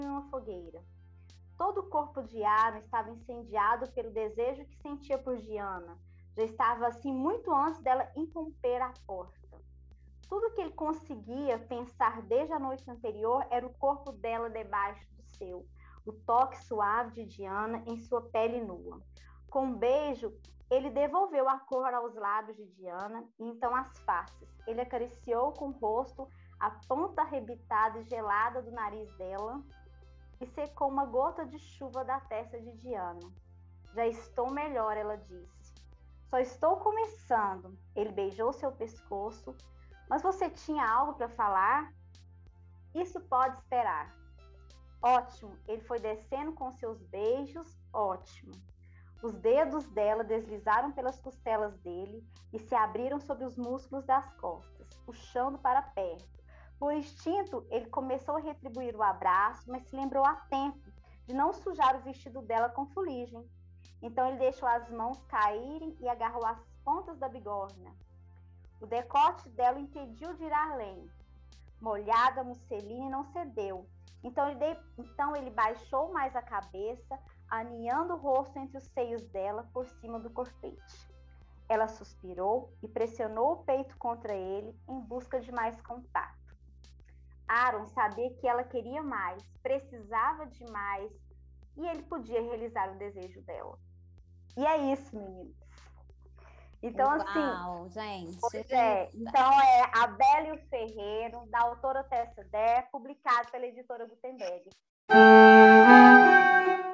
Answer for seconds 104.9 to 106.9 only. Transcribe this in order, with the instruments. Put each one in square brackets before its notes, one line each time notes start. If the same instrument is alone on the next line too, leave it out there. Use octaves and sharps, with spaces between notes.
[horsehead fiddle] A3 [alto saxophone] G5
[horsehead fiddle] B3 G#4
F#4